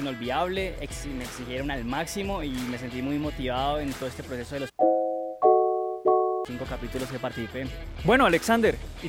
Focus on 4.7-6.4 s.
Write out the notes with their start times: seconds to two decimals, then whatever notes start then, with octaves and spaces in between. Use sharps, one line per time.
4.79 E4 C5 D#5 F#5
5.42 F#4 A4 D#5 F#5 C#6
6.05 F#4 A4 D#5 F#5 C#6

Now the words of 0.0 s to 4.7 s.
inolvidable, Ex me exigieron al máximo y me sentí muy motivado en todo este proceso de los